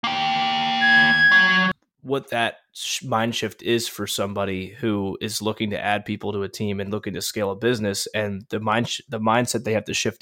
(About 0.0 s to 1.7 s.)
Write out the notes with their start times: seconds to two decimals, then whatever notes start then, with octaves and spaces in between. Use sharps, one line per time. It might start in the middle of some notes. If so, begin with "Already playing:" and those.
0.04 A#3 G5
0.81 G#6
1.32 F#3